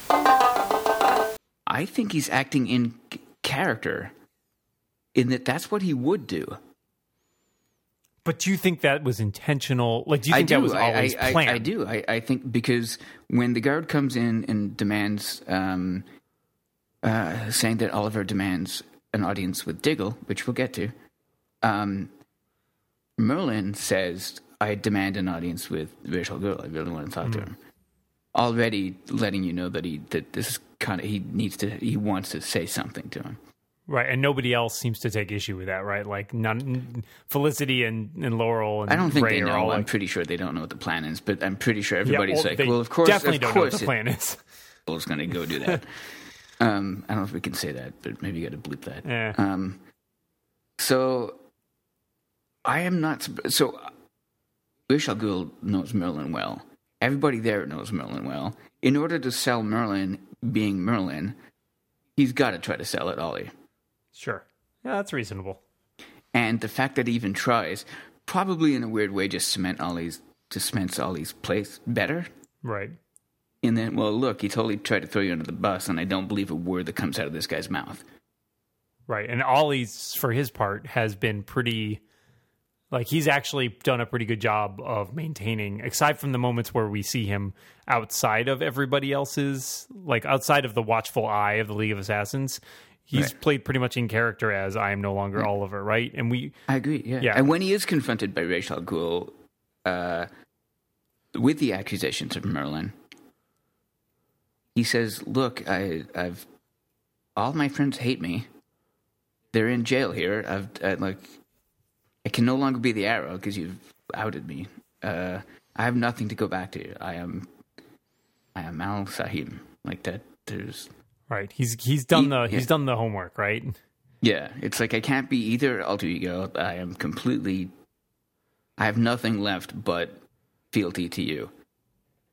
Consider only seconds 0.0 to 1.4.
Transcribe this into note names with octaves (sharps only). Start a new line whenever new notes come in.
D4 F#4
C4
B3
G3
A3
A3
G3
B3
A3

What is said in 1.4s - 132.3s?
I think he's acting in character, in that that's what he would do. But do you think that was intentional? Like, do you I think do. that was I, always I, planned? I, I do. I, I think because when the guard comes in and demands, um, uh, saying that Oliver demands an audience with Diggle, which we'll get to, um, Merlyn says, "I demand an audience with Ra's al Ghul. I really want to talk to Hmm. him." Already letting you know that he that this is kind of he needs to he wants to say something to him. Right, and nobody else seems to take issue with that, right? Like none, Felicity and, and Laurel and I don't think Ray they know. all I'm like, pretty sure they don't know what the plan is, but I'm pretty sure yeah, everybody's well, like, "Well, of course, definitely of don't know what course, the plan is. is going to go do that. um, I don't know if we can say that, but maybe you got to bleep that. Yeah. Um, so I am not. So al Ghul knows Merlyn well. Everybody there knows Merlyn well. In order to sell Merlyn being Merlyn, he's got to try to sell it Ollie. Sure, yeah, that's reasonable. And the fact that he even tries, probably in a weird way, just cement Ollie's just cements Ollie's place better. Right, And then, well, look, he totally tried to throw you under the bus, and I don't believe a word that comes out of this guy's mouth. right, and Ollie's for his part has been pretty. Like he's actually done a pretty good job of maintaining, aside from the moments where we see him outside of everybody else's, like outside of the watchful eye of the League of Assassins. He's Right. played pretty much in character as I am no longer Oliver, right? And we I agree. Yeah. Yeah. And when he is confronted by Ra's al uh, with the accusations of Merlyn, he says, "Look, I, I've all my friends hate me. They're in jail here. I've I, like, I can no longer be the Arrow because you've outed me. Uh, I have nothing to go back to. I am, I am Al Sah-him. Like that. There's." Right, he's he's done He- the yeah. he's done the homework, right? Yeah, it's like I can't be either alter ego. I am completely. I have nothing left but fealty to you.